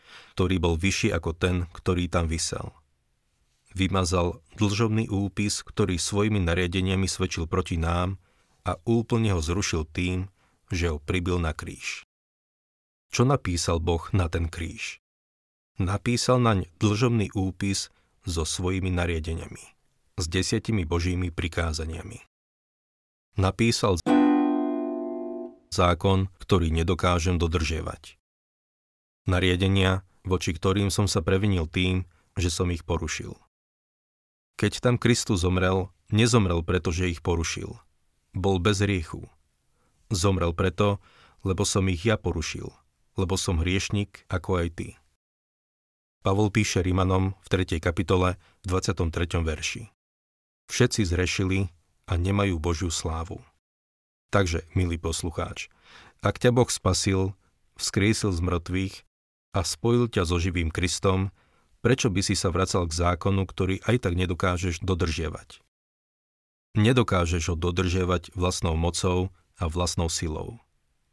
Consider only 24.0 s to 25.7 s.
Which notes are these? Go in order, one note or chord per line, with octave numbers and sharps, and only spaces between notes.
B3 D4 F4 F#4 E5 G5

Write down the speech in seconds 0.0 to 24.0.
ktorý bol vyšší ako ten, ktorý tam vysel. Vymazal dlžobný úpis, ktorý svojimi nariadeniami svedčil proti nám a úplne ho zrušil tým, že ho pribil na kríž. Čo napísal Boh na ten kríž? Napísal naň dlžobný úpis, so svojimi nariadeniami, s desiatimi božími prikázaniami. Napísal